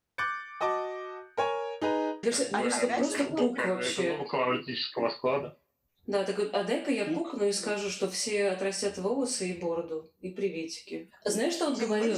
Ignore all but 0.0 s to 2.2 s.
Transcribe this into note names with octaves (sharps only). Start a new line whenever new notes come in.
D6 F#6 G6 A6 C#7
F#4 D#5 A5 D6
A#4 C#5 G#5
D#4 G#4 B4 A#5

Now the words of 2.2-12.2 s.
Мне кажется, Опять просто пук Это вообще. около аналитического склада. Да, так вот, а дай-ка я пукну и скажу, что все отрастят волосы и бороду, и приветики. А Знаешь, что он говорил?